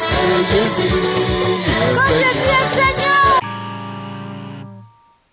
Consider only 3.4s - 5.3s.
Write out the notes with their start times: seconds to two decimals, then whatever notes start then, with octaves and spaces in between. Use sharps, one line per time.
3.42 A2 C#3 F3 G3 A#5 D6 G#6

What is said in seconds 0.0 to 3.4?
Jésus est Seigneur.